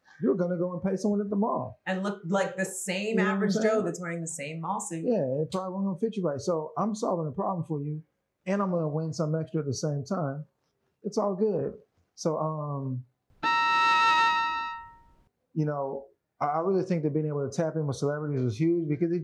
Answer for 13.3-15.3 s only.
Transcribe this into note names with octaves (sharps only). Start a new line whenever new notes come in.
A#5 E6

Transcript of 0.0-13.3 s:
You're gonna go and pay someone at the mall. And look like the same You know average? Joe that's wearing the same mall suit. Yeah, it probably won't fit you right. So I'm solving a problem for you, and I'm gonna win some extra at the same time. It's all good. So um,